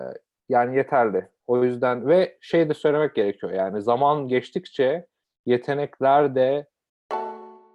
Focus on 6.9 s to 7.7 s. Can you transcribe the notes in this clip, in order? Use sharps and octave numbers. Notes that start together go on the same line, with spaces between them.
A3 F#4 A5